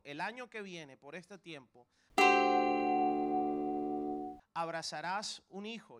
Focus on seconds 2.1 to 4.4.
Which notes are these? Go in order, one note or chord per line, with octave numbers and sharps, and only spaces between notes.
D2 G4 C5 F#5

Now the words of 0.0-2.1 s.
el año que viene, por este tiempo,